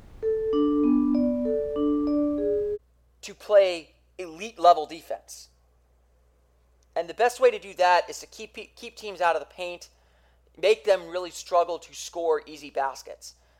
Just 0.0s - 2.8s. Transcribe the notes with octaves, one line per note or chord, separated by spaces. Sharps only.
A4
D4
B3
D5
A4
D4
D5
G#4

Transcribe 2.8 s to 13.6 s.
to play elite level defense. And the best way to do that is to keep keep teams out of the paint, make them really struggle to score easy baskets.